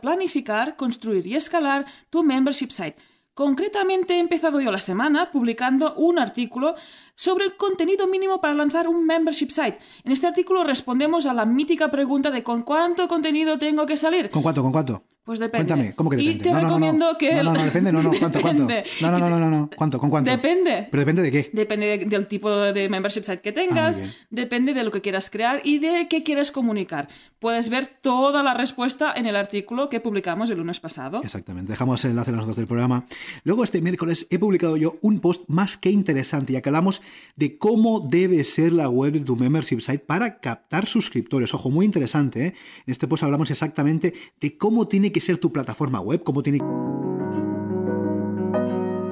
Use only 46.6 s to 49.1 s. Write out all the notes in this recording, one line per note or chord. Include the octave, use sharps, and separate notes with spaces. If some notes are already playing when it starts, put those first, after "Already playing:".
Already playing: C#3 F#3 D#4
B3
C#3
F#3
G#2
D#4
G#2
F#3
G#2 B4
D#4
G#2
F#3
B3 D#5
F#3